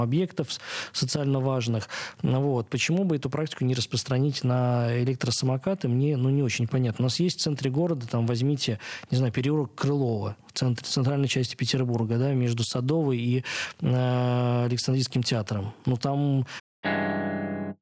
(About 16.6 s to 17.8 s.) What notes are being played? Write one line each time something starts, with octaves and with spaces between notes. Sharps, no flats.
G2 C#3 E3 F#3 G#3